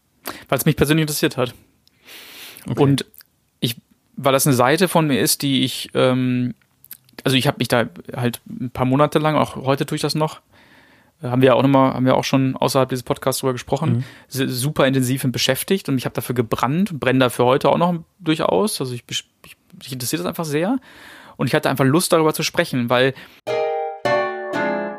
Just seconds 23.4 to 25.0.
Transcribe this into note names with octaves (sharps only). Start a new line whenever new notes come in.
G#4 A#4 D#5 G5
A3 F#4 D5 F5 G5
F3 G#3 C4 D4 E4